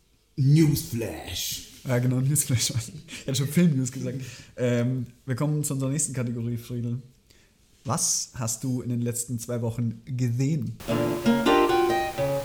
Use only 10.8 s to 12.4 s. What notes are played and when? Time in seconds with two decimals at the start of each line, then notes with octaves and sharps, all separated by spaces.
10.88 E2 A#2 D3
11.24 C#3 A#3
11.46 D4 F4 G4 A#4 D#5 E5
11.69 F4 F#4 G5
11.89 D#5 G5
12.18 C#3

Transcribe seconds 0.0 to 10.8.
Newsflash. Ja, genau, Newsflash. Ich hatte schon Filmnews gesagt. Ähm, wir kommen zu unserer nächsten Kategorie, Friedel. Was hast du in den letzten zwei Wochen gesehen?